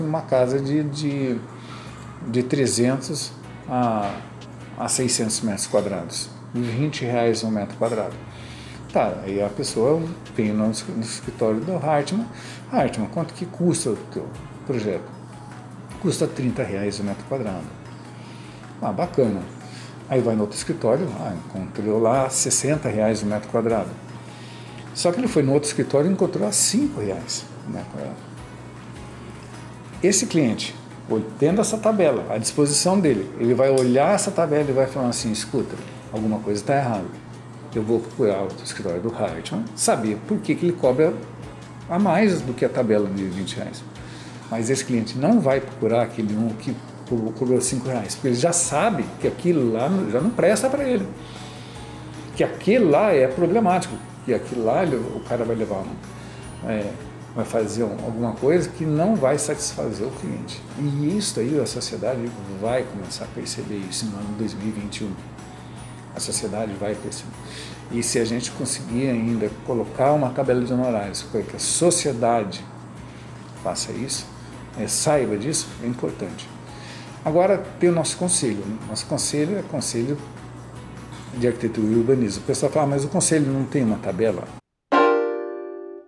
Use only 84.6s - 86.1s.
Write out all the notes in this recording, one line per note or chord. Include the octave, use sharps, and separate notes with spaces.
D4 F4 G4 A#4